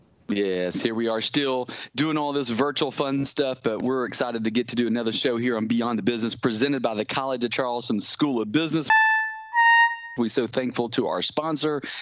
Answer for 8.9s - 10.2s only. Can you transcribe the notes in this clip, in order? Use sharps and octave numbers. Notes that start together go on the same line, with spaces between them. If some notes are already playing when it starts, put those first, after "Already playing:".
Already playing: A5
A#5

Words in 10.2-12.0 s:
We're so thankful to our sponsor,